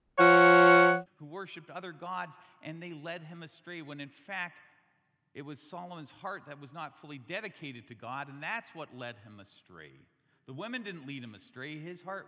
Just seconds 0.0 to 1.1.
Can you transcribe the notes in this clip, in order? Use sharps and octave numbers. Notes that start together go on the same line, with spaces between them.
F3 C#5 F#5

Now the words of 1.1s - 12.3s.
who worshiped other gods, and they led him astray, when in fact, it was Solomon's heart that was not fully dedicated to God, and that's what led him astray. The women didn't lead him astray, his heart